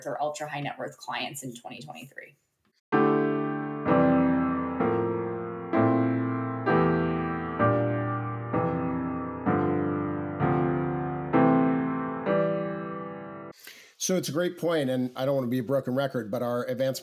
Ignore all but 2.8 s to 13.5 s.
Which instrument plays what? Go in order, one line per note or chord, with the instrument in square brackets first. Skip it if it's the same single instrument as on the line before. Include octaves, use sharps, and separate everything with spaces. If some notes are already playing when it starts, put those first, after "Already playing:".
[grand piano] D3 A3 E4 G4
F2 C3 E3 G3 C4
A2 F3 A#3
A#2 A3 C4 E4
E2 E3 A3 E4 G4
A#2 G3 D4 G4
F2 C3 E3
G2 D3 F3
D2 C3 F3
C3 E3 A3 C4 E4
E3 G3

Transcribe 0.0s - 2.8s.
or ultra high net worth clients in 2023?